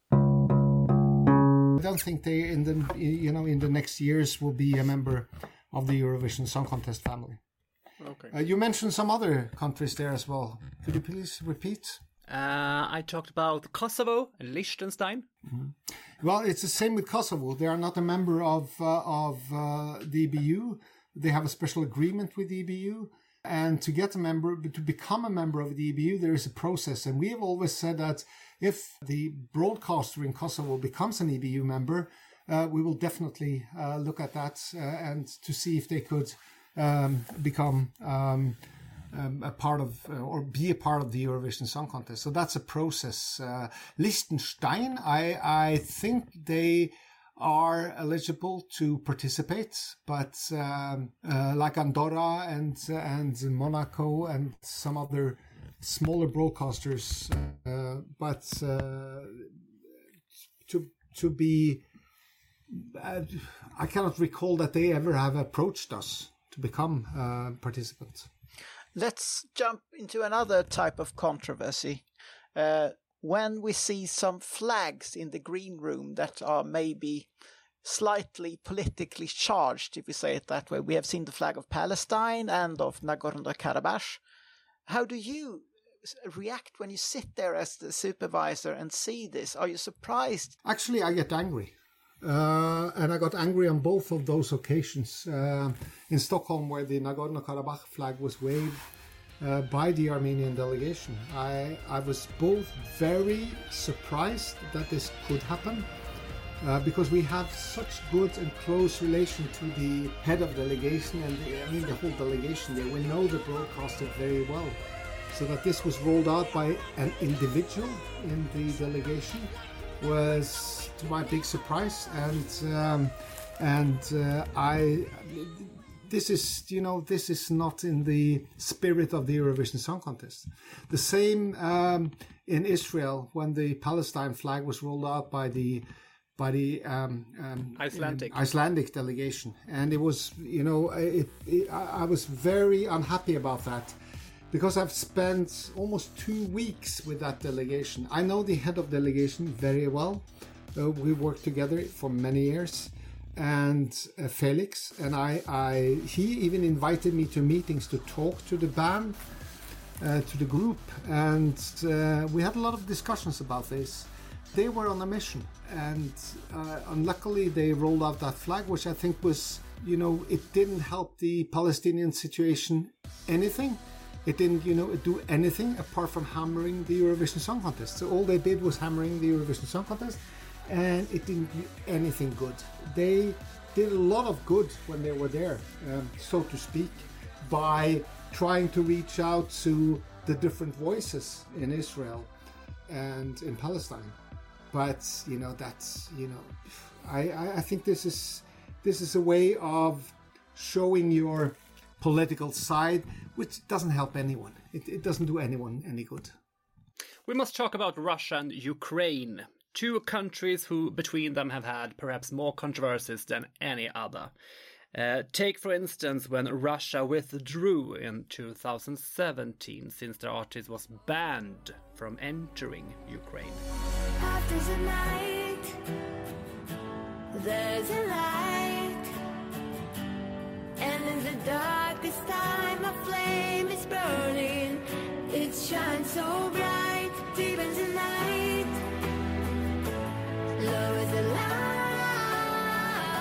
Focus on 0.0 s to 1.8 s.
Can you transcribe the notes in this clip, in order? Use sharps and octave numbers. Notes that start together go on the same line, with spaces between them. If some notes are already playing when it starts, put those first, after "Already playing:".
C#2
C#2
C#2
C#3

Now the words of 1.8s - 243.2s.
don't think they in the you know in the next years will be a member of the Eurovision Song Contest family. Okay. Uh, you mentioned some other countries there as well. Could you please repeat? Uh, I talked about Kosovo and Liechtenstein. Well, it's the same with Kosovo. They are not a member of uh, of uh, the EBU. They have a special agreement with the EBU, and to get a member, to become a member of the EBU, there is a process. And we have always said that if the broadcaster in Kosovo becomes an EBU member, uh, we will definitely uh, look at that uh, and to see if they could um, become. Um, um, a part of uh, or be a part of the Eurovision Song Contest. So that's a process. Uh, Liechtenstein, I I think they are eligible to participate, but um, uh, like Andorra and and Monaco and some other smaller broadcasters, uh, but uh, to to be. Uh, I cannot recall that they ever have approached us to become uh, participants. Let's jump into another type of controversy. Uh, when we see some flags in the green room that are maybe slightly politically charged, if we say it that way, we have seen the flag of Palestine and of Nagorno-Karabakh. How do you react when you sit there as the supervisor and see this? Are you surprised? Actually, I get angry. Uh, and I got angry on both of those occasions. Uh, in Stockholm, where the Nagorno Karabakh flag was waved uh, by the Armenian delegation, I, I was both very surprised that this could happen. Uh, because we have such good and close relation to the head of delegation and the, I mean the whole delegation there. We know the broadcaster very well. So that this was rolled out by an individual in the delegation was to my big surprise, and um, and uh, I. This is, you know, this is not in the spirit of the Eurovision Song Contest. The same um, in Israel when the Palestine flag was rolled out by the by the um, um, Icelandic. Icelandic delegation, and it was, you know, it, it, I I was very unhappy about that because I've spent almost two weeks with that delegation. I know the head of delegation very well. Uh, we worked together for many years, and uh, Felix and I, I, he even invited me to meetings to talk to the band, uh, to the group, and uh, we had a lot of discussions about this. They were on a mission, and uh, unluckily they rolled out that flag, which I think was, you know, it didn't help the Palestinian situation anything. It didn't, you know, do anything apart from hammering the Eurovision Song Contest. So all they did was hammering the Eurovision Song Contest, and it didn't do anything good. They did a lot of good when they were there, um, so to speak, by trying to reach out to the different voices in Israel and in Palestine. But you know, that's you know, I, I, I think this is this is a way of showing your political side, which doesn't help anyone. It, it doesn't do anyone any good. We must talk about Russia and Ukraine, two countries who between them have had perhaps more controversies than any other. Uh, take, for instance, when Russia withdrew in 2017 since their artist was banned from entering Ukraine. And in the darkest time, a flame is burning. It shines so bright, deep in the night. Love is a light.